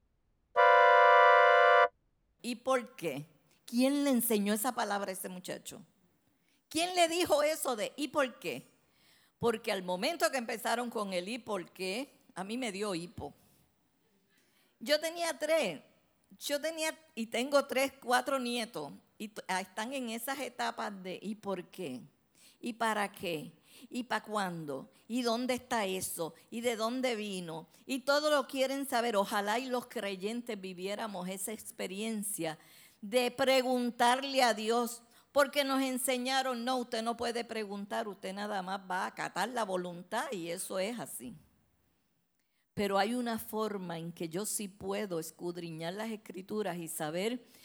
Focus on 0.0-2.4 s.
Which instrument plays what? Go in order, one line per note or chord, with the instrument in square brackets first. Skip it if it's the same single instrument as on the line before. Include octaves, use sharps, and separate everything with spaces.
[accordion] B4 C5 D5 F5 B5 D6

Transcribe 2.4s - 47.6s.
¿Y por qué? ¿Quién le enseñó esa palabra a ese muchacho? ¿Quién le dijo eso de ¿y por qué? Porque al momento que empezaron con el ¿y por qué? A mí me dio hipo. Yo tenía tres. Yo tenía y tengo tres, cuatro nietos. Y ah, están en esas etapas de ¿y por qué? ¿Y para qué? ¿Y para cuándo? ¿Y dónde está eso? ¿Y de dónde vino? Y todo lo quieren saber. Ojalá y los creyentes viviéramos esa experiencia de preguntarle a Dios, porque nos enseñaron, no, usted no puede preguntar, usted nada más va a acatar la voluntad y eso es así. Pero hay una forma en que yo sí puedo escudriñar las escrituras y saber